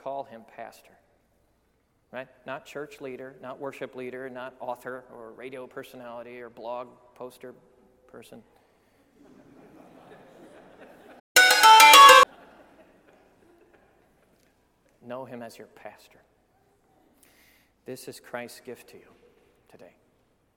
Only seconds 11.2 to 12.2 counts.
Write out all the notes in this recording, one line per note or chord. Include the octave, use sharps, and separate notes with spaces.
F#5
G#5
A4
D4
C#5
C5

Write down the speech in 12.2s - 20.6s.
Know him as your pastor. This is Christ's gift to you today.